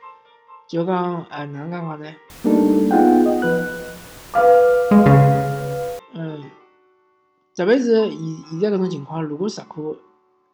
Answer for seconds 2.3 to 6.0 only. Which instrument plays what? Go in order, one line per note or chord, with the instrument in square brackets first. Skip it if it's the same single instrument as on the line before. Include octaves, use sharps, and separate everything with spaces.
[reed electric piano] G3 A3 A#3 D4 D#4 A4
B3 D#4 F4 G#4 F#5 G5
D#5
F3 B4 F#6
[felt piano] B4 F5 D6
[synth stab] G#3
C#3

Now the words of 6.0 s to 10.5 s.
嗯。特别是现现在搿种情况，如果实可勿